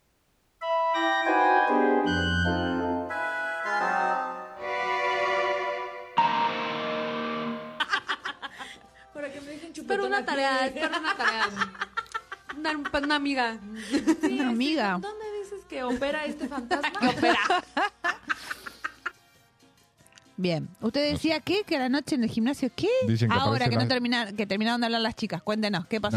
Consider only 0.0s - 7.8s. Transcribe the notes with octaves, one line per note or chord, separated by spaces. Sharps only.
E5 B5
E4 G5 D6 A#6
D#4 F#4 B4 C5 G5 G#5
B3 D4 G4 G#4 C5
F2 F#6 G6
C4 D#4 F4 A4
B4 E5 G#5
G#3 F4 F5 C6
F#3 C4 D#4 A5
F#4 B4 D5 F5
A#3 D#4 C5 A#5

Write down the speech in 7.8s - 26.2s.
Para que me dejen Pero una tarea, para una tarea. Una, una amiga. Una amiga. ¿Dónde dices que opera este fantasma? Que opera. Bien. ¿Usted decía qué? ¿Que a la noche en el gimnasio qué? Dicen que Ahora aparece que, la- no termina, que terminaron de hablar las chicas. Cuéntenos, ¿qué pasó?